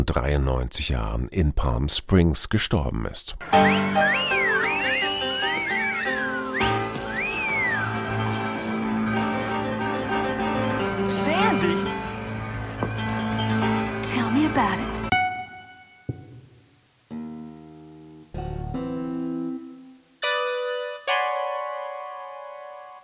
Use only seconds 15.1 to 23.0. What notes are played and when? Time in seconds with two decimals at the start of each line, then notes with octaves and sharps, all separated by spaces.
15.12 F#5
17.11 D#2
18.34 D1 F3 F#4
18.74 E3 C4
20.22 B4 D5 D#6 F#6 A6
21.08 C#5 D5 F#5 G#5 B5 C6